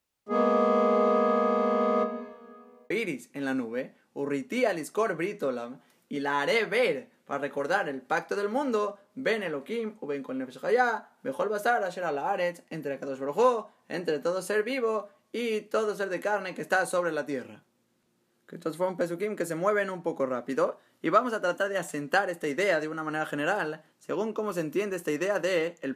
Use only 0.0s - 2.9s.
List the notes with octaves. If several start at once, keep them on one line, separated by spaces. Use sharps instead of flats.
G#3 A#3 B3 G#4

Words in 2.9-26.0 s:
iris en la nube, Urriti aliscor britolam, y la haré ver para recordar el pacto del mundo, ven Elohim, o ven con Nefesh Hayah, Bejol Basar, Asher Alaharetz, entre Kadosh Baruj entre todo ser vivo y todo ser de carne que está sobre la tierra. Que estos fueron pesukim que se mueven un poco rápido y vamos a tratar de asentar esta idea de una manera general, según cómo se entiende esta idea de el